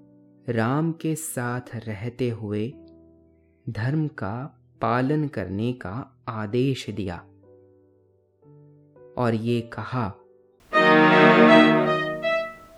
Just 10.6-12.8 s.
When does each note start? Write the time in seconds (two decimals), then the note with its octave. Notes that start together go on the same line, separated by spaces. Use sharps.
10.74 D#3 F#3 A#3 D#4 D#5
11.11 E5
11.48 E5
11.87 D#5
12.23 E5